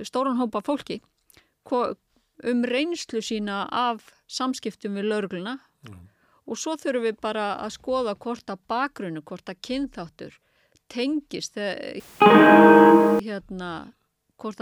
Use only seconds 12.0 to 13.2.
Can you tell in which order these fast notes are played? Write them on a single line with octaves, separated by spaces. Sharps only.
G#4 G#3 A#4 D#4 E4